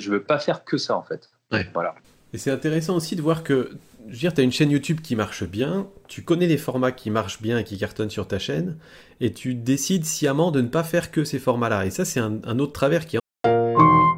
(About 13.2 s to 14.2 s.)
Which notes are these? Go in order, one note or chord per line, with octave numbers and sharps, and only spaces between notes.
A#2 A#4 F5
E1 D#3 C6 C#6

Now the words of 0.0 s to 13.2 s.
je veux pas faire que ça, en fait. Voilà. Et c'est intéressant aussi de voir que, je veux dire, tu as une chaîne YouTube qui marche bien, tu connais les formats qui marchent bien et qui cartonnent sur ta chaîne, et tu décides sciemment de ne pas faire que ces formats-là. Et ça, c'est un, autre travers qui est